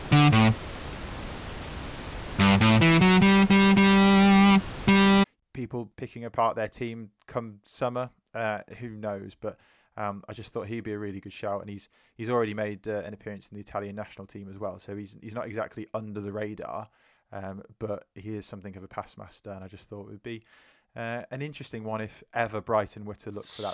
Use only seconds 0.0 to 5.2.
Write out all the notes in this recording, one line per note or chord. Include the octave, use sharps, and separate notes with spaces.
D3
A2
G2
A2
E3
F#3
G3
G3
G3
G3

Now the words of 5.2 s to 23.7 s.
people picking apart their team come summer? Uh, who knows? But um, I just thought he'd be a really good shout, and he's he's already made uh, an appearance in the Italian national team as well. So he's he's not exactly under the radar, um, but he is something of a pass master, and I just thought it would be uh, an interesting one if ever Brighton were to look for that.